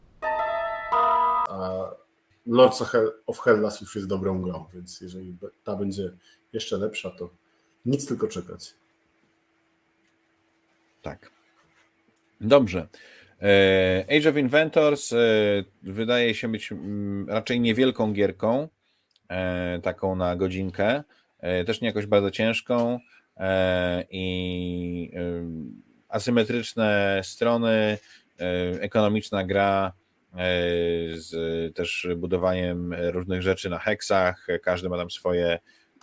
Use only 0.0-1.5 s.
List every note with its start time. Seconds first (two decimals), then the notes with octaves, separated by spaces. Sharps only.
0.22 D#5 A5 A#5
0.39 E5
0.92 A#3 E5 B5 D#6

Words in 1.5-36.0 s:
a Lords of Hellas już jest dobrą grą, więc jeżeli ta będzie jeszcze lepsza, to nic tylko czekać. Tak. Dobrze. E, Age of Inventors e, wydaje się być mm, raczej niewielką gierką, e, taką na godzinkę, też nie jakoś bardzo ciężką i asymetryczne strony, ekonomiczna gra z też budowaniem różnych rzeczy na heksach, każdy ma tam swoje